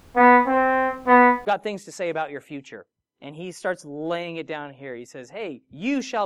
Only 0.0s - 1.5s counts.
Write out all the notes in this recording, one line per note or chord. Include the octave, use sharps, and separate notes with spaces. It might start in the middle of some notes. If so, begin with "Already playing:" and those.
B3
C4
B3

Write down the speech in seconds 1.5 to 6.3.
got things to say about your future. And he starts laying it down here. He says, hey, you shall